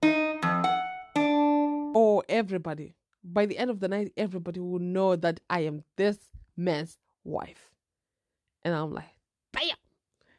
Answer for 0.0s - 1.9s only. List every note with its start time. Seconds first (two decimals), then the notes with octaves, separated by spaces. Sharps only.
0.03 D#4
0.42 F2
0.64 F#5
1.16 D4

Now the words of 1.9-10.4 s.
oh everybody by the end of the night everybody will know that I am this man's wife. And I'm like, damn.